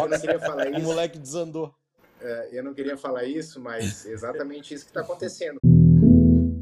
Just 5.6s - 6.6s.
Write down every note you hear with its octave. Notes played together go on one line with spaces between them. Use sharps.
E1
E2 B2 A3